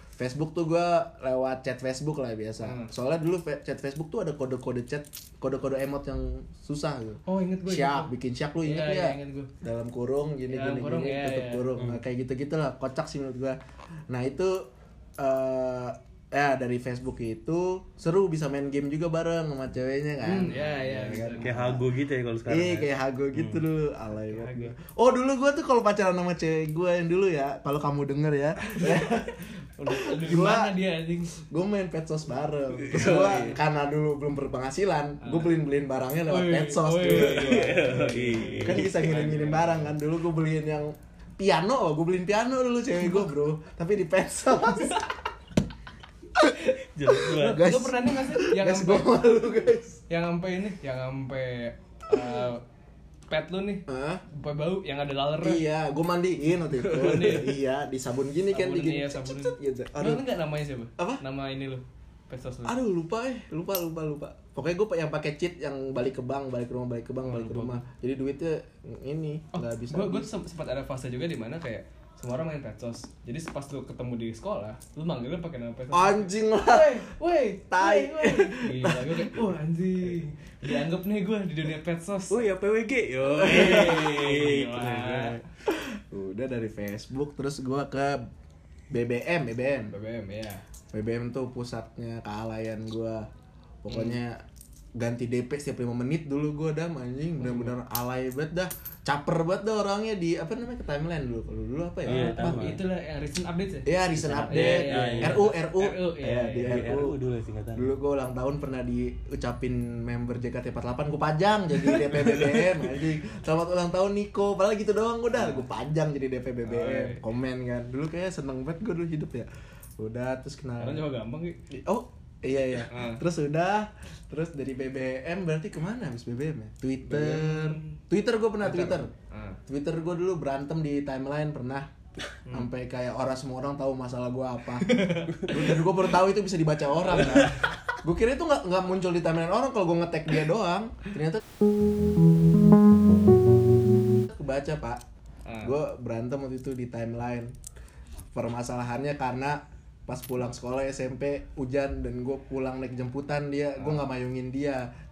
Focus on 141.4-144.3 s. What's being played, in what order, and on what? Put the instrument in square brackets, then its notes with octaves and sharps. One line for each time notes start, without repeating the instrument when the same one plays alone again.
[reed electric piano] G#3 G#4
E2
E2
E3
D#2
G#3
G#3
F#2
F#2
A#2 F#4
A#2
A#3
G#3
C#2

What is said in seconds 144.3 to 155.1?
kebaca pak Ah. gue berantem waktu itu di timeline permasalahannya karena pas pulang sekolah SMP hujan dan gue pulang naik jemputan dia gue nggak mayungin dia